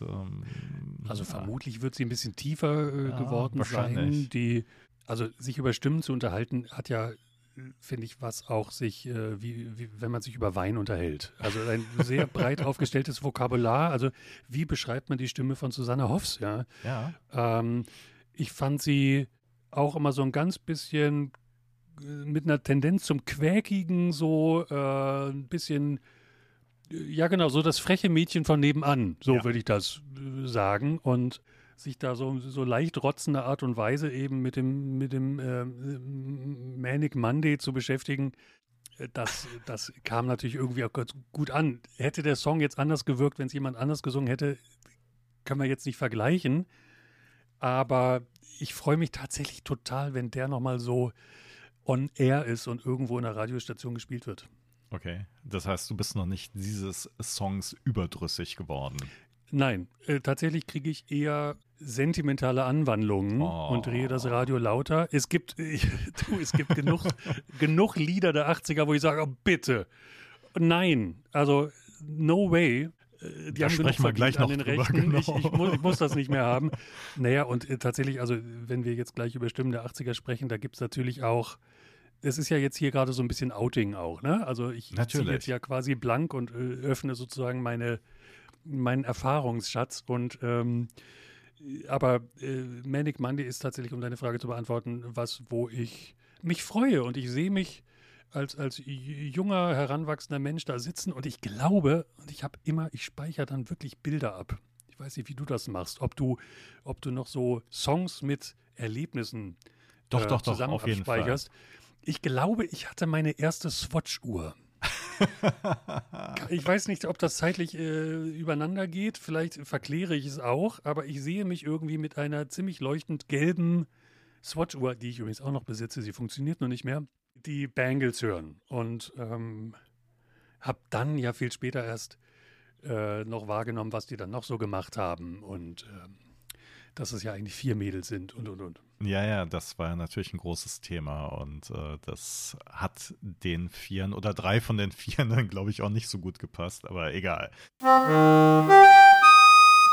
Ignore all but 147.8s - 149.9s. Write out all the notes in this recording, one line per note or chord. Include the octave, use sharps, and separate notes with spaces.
C4
D#3
G4
G5
D#6